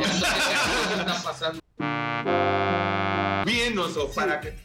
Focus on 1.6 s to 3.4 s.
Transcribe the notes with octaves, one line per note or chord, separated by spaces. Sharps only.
A#2 D3
G2 G3 C4 F4
F3
D4 F4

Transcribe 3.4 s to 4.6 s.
Bien, oso, para que.